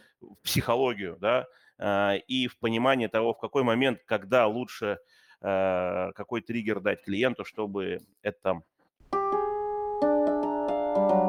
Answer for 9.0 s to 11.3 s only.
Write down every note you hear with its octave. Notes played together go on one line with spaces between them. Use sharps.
G4
G#4
D4
E5
A#5
F5
G3
F#3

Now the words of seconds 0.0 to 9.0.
в психологию, да, э, и в понимание того, в какой момент, когда лучше какой триггер дать клиенту, чтобы это